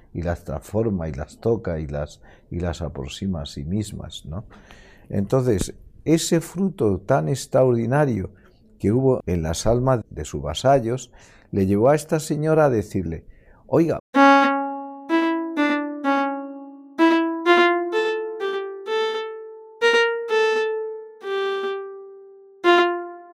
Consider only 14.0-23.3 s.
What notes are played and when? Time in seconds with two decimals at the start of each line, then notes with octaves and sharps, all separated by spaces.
14.15 C#4
15.10 E4
15.57 D4
16.04 C#4
16.99 E4
17.46 F4
17.93 A4
18.41 G4
18.88 A4
19.82 A#4
20.30 A4
21.23 G4
22.65 F4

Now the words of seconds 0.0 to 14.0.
Y las transforma y las toca y las, y las aproxima a sí mismas, ¿no? Entonces, ese fruto tan extraordinario que hubo en las almas de sus vasallos le llevó a esta señora a decirle, oiga,